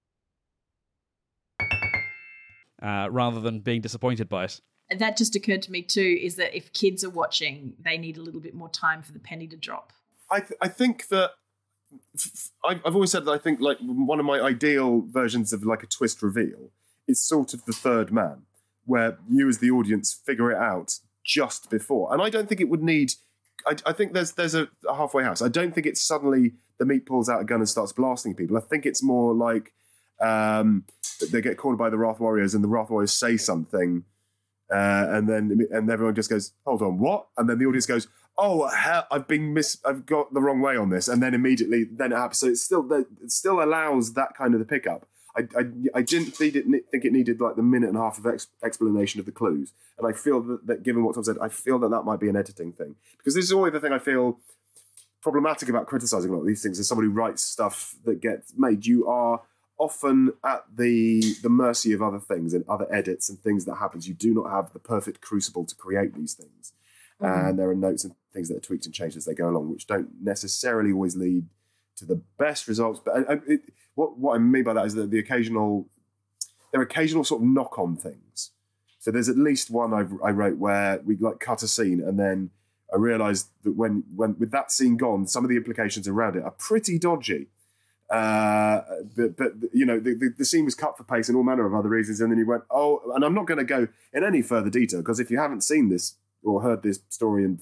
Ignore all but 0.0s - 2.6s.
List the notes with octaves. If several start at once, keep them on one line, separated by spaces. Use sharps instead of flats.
C#7
E7
C#7
C7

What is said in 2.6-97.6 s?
uh, rather than being disappointed by it. That just occurred to me too is that if kids are watching they need a little bit more time for the penny to drop I th- I think that I've, always said that I think like one of my ideal versions of like a twist reveal is sort of the third man, where you as the audience figure it out just before. And I don't think it would need. I, I think there's there's a, a halfway house. I don't think it's suddenly the Meep pulls out a gun and starts blasting people. I think it's more like um, they get cornered by the Wrarth Warriors and the Wrarth Warriors say something. Uh, and then and everyone just goes, "Hold on, what?" And then the audience goes, "Oh, hell, I've been mis, I've got the wrong way on this." And then immediately, then it happens. So it still it still allows that kind of the pickup. I, I, I didn't think it, think it needed like the minute and a half of ex, explanation of the clues, and I feel that, that given what Tom said, I feel that that might be an editing thing because this is always the thing I feel problematic about criticizing a lot of these things. As somebody who writes stuff that gets made, you are often at the the mercy of other things and other edits and things that happens. You do not have the perfect crucible to create these things, mm-hmm. and there are notes and things that are tweaked and changed as they go along, which don't necessarily always lead to the best results. But I, it, what what I mean by that is that the occasional there are occasional sort of knock on things. So there's at least one I've, I wrote where we like cut a scene and then I realised that when when with that scene gone, some of the implications around it are pretty dodgy. Uh, but, but you know the, the, the scene was cut for pace and all manner of other reasons, and then he went, "Oh," and I'm not going to go in any further detail because if you haven't seen this or heard this story and